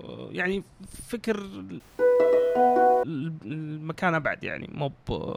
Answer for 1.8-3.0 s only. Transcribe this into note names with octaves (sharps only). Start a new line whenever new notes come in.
B4
E5
D#5
B3
F#4